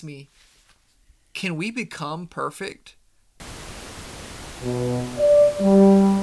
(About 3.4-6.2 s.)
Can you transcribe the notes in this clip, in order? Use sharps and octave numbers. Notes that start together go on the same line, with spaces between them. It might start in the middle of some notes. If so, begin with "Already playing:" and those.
B2
D5
G3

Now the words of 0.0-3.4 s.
me, "Can we become perfect?"